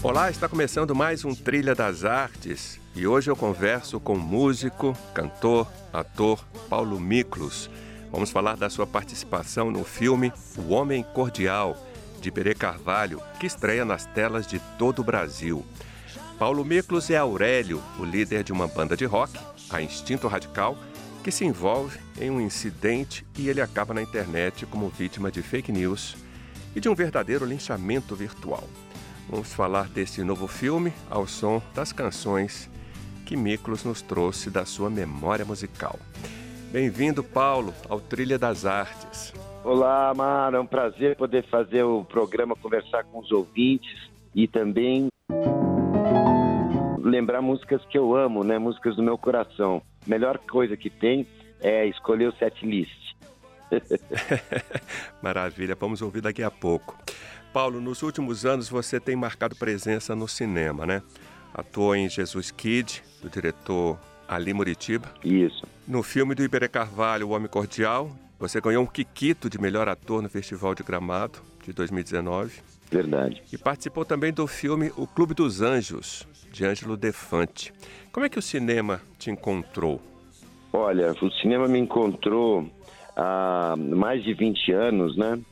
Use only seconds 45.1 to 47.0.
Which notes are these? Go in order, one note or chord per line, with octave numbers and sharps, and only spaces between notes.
E3 D5
C#3
F#2
F#2
G#3 D#5
E5
B2
G#5
E2 A5
E2
F3
C#3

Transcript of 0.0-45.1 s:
Olá, está começando mais um Trilha das Artes e hoje eu converso com o músico, cantor, ator Paulo Miklos. Vamos falar da sua participação no filme O Homem Cordial, de Perê Carvalho, que estreia nas telas de todo o Brasil. Paulo Miklos é Aurélio, o líder de uma banda de rock, a Instinto Radical, que se envolve em um incidente e ele acaba na internet como vítima de fake news e de um verdadeiro linchamento virtual. Vamos falar desse novo filme ao som das canções que Miklos nos trouxe da sua memória musical. Bem-vindo, Paulo, ao Trilha das Artes. Olá, Mara, é um prazer poder fazer o programa, conversar com os ouvintes e também